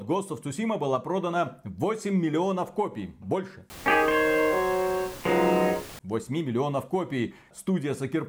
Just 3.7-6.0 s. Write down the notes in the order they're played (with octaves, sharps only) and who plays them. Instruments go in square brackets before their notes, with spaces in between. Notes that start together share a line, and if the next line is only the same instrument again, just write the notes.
[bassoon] D#3 [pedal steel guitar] C#4 G4 G#4
[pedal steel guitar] C5 C#5
[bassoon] F#3
[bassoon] C#2 [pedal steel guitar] F3 F#3 D#4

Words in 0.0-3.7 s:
Ghost of Tsushima была продана 8 миллионов копий. Больше